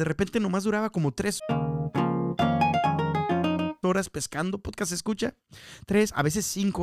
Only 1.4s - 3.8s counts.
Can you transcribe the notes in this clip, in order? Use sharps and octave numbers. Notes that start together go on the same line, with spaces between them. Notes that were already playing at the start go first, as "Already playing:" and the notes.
Already playing: D#5
D#2 C#3 A#3
C#2 C#3 F3 A#3
F2 D#3 A#3 C#4 F5
G#5
F5
F2 D#3 G#3 C#4 G#5
A#4
G#4
F2 F3 C#4 F4
D#4
D#4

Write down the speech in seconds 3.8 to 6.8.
horas pescando, podcast escucha, tres, a veces cinco